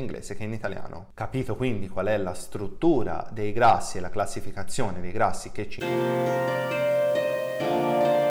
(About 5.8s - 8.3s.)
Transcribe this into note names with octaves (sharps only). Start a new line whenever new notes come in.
C3 F3 A#3 C5
A#4
D5
C5
D#5
D3 F3 A#3 D5
C5 D5